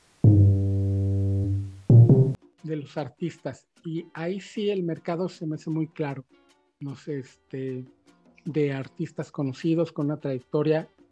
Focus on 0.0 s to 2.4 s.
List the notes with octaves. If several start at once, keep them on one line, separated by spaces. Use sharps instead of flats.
G#2
G2
A#2
C3